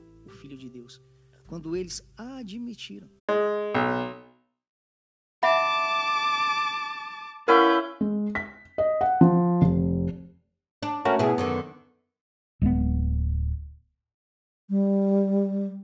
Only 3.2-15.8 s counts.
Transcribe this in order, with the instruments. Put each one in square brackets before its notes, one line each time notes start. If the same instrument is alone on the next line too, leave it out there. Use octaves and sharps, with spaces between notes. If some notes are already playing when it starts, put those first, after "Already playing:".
[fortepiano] G#3
B1
[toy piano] E5 F#5 B5 [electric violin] A5 D6
[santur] C#4 E4 F5 [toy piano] A#4 F#5 [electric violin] B4 G6
[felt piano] G#3
B6
D#5
F#5
F3
F1
[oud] D4
[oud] A3 [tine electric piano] C#4 F#4 A#4
[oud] B2 E4 G#4 [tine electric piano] B3
[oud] F#2 D3 D#3
[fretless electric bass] D1 G#3 A3 B3
[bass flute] G3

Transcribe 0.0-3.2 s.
o Filho de Deus. Quando eles admitiram.